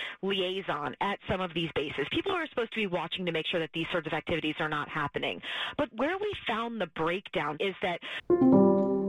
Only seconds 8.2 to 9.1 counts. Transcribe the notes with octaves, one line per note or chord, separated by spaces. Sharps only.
F4
C4
G3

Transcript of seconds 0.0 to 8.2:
Liaison at some of these bases. People are supposed to be watching to make sure that these sorts of activities are not happening. But where we found the breakdown is that